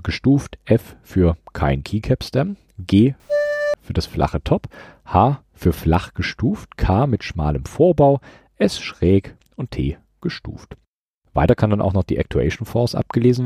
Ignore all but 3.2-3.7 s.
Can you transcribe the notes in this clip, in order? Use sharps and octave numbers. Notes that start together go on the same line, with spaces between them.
D5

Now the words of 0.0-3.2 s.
gestuft, F für kein Keycap-Stem, G